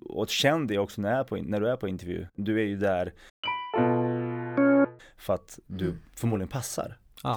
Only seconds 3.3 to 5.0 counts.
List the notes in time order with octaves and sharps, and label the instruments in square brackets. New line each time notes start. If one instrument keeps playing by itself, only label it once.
[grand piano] B5 D7 F#7
B2 F4 A4
[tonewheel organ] C#4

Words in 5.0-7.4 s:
för att du Mm. förmodligen passar Ja.